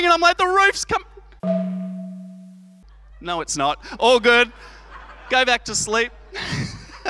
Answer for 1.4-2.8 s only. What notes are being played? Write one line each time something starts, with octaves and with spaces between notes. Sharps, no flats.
F#3 E5